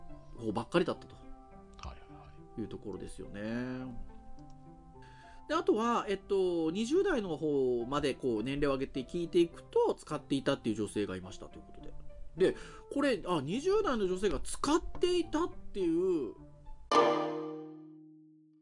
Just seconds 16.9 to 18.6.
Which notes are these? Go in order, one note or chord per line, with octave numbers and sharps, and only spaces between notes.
D#3 F4 D5